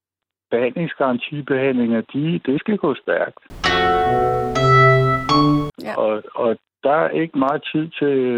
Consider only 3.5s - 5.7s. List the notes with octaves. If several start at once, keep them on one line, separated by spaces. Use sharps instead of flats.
F2 A3 F#4
B2
C3 E5
D3 C#6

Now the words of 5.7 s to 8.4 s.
Ja. Og, og der er ikke meget tid til,